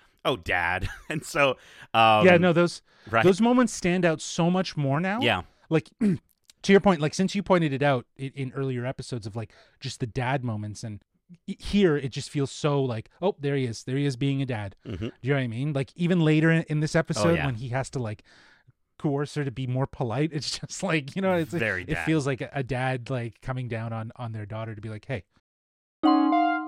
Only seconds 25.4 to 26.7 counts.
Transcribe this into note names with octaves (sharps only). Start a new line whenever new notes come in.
C#4 D#4 F#5 C6
F5